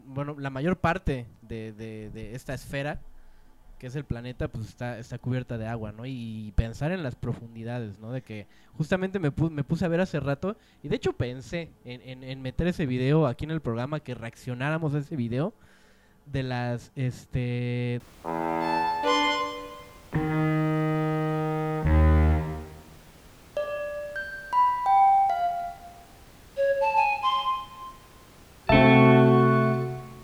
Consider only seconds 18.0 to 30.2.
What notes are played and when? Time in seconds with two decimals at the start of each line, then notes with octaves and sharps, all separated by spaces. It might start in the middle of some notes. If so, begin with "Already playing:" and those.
18.25 E2
18.61 A5
19.03 D4 B4 C6
20.15 D#3
21.85 D#2
23.57 D5
24.16 G6
24.53 B5
24.86 G5
25.30 F5
26.57 C#5
26.81 A5
26.96 G#5
27.23 C6
28.69 C3 A3 C4 F#4 E5 A5